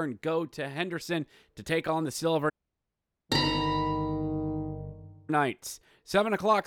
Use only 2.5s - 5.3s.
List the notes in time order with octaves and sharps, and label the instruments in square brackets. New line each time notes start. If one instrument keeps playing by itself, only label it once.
[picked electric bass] G1 D3 [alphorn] D#3 [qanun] A#5 B5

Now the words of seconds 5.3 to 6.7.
Knights. 7 o'clock